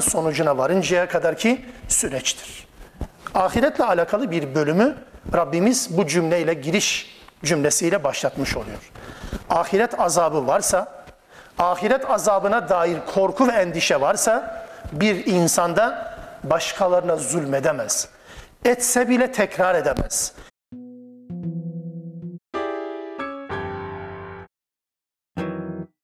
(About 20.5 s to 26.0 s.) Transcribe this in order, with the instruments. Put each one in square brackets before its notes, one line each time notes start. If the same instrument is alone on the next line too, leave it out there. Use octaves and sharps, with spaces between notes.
[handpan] B3
F3
E3
F3
[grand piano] E4 G4 G#4 D5
C#4 D6 E6 G#6 C#7
G1 F2 G4 G6 G#6
[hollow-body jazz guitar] F2 D#3 E3 F#3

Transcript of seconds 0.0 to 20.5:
sonucuna varıncaya kadar ki süreçtir. Ahiretle alakalı bir bölümü Rabbimiz bu cümleyle giriş cümlesiyle başlatmış oluyor. Ahiret azabı varsa, ahiret azabına dair korku ve endişe varsa bir insanda başkalarına zulmedemez. Etse bile tekrar edemez.